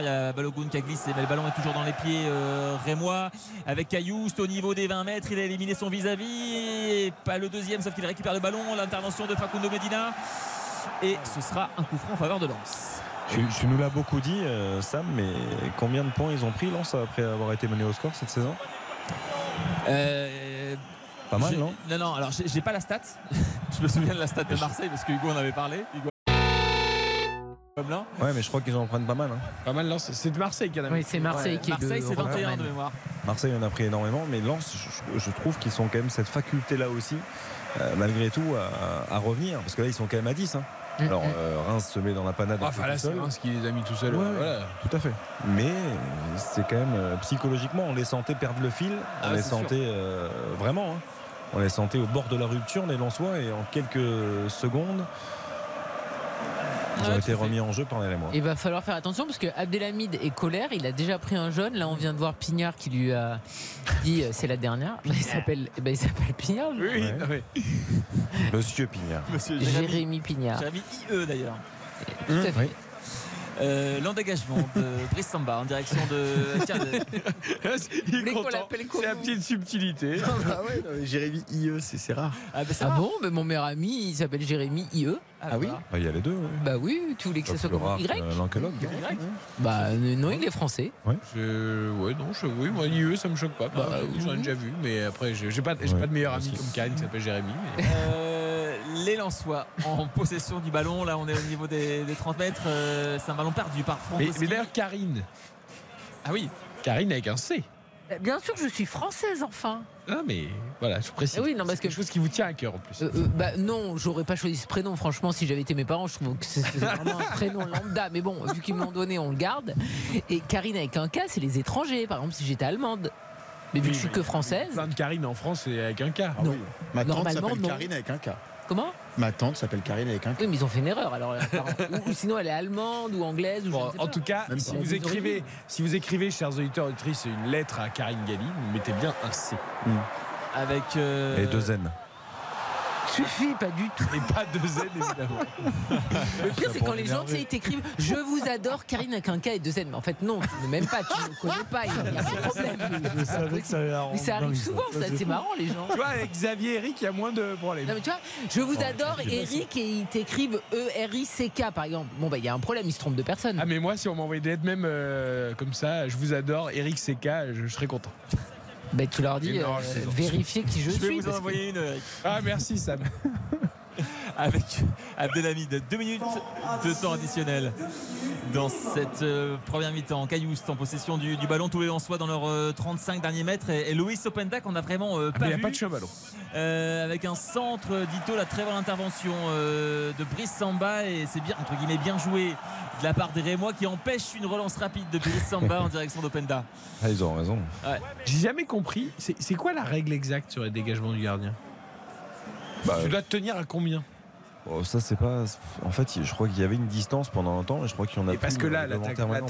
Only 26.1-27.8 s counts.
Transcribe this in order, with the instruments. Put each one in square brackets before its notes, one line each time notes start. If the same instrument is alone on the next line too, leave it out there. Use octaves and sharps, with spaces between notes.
[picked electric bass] B1 [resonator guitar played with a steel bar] B2 [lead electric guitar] A4 A#4 [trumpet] A5